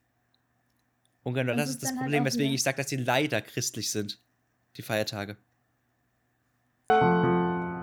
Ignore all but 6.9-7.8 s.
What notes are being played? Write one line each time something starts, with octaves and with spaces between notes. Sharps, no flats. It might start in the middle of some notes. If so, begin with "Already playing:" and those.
Already playing: A3 F#5
F3
F3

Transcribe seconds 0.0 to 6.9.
Und genau das das ist das halt Problem, weswegen ich sage, dass die leider christlich sind, die Feiertage.